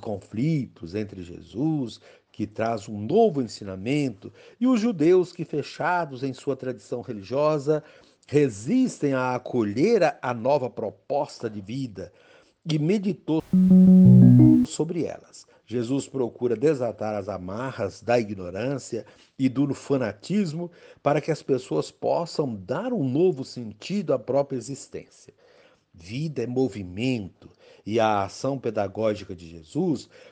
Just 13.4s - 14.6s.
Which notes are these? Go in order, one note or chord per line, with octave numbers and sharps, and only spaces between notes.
F#3
F#3
F#3
B2
B3
D#4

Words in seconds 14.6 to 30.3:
sobre elas. Jesus procura desatar as amarras da ignorância e do fanatismo para que as pessoas possam dar um novo sentido à própria existência. Vida é movimento, E a ação pedagógica de Jesus